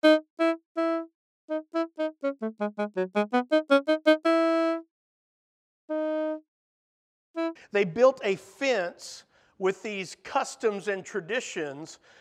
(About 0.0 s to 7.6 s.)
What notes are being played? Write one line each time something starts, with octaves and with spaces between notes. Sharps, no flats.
D#4
E4
E4
D#4
E4
D#4
C#4
A3
G#3
G#3
F#3
G#3
B3
D#4
C#4
D#4
D#4
E4
D#4
E4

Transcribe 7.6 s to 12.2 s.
They built a fence with these customs and traditions